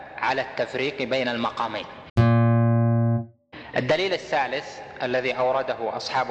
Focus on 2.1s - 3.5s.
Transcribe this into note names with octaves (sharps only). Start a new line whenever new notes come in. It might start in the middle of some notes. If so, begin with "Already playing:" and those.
A#2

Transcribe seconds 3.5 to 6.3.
الدليل الثالث الذي أورده أصحاب